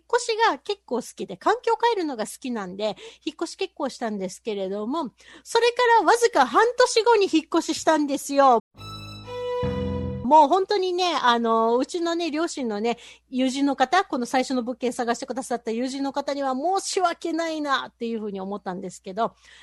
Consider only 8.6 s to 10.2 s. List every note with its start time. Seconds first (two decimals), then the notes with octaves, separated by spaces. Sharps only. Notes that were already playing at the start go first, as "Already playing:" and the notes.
8.75 G#1 E6
9.25 B4
9.63 C2 F2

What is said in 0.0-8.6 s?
越しが結構好きで、環境変えるのが好きなんで、引っ越し結構したんですけれども、それからわずか半年後に引っ越ししたんですよ。